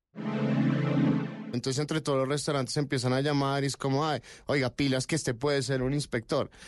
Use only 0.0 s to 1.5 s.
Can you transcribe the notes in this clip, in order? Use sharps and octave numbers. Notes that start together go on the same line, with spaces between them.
C#3 E3 G#3 A3 C4 D4